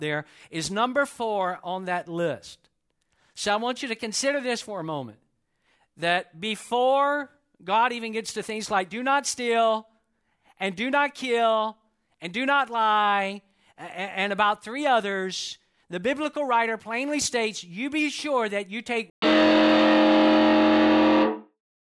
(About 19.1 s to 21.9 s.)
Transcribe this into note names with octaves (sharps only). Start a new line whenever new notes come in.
A3 D#4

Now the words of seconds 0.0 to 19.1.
there, is number four on that list. So I want you to consider this for a moment that before God even gets to things like do not steal, and do not kill, and do not lie, and about three others, the biblical writer plainly states you be sure that you take